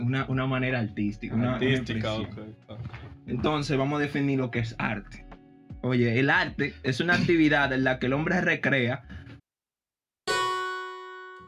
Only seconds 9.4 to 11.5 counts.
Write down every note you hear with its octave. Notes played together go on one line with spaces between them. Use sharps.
F#4 B4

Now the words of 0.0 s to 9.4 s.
Una, una manera artística. Una, una Artística, expresión. ok. Entonces vamos a definir lo que es arte. Oye, el arte es una actividad en la que el hombre recrea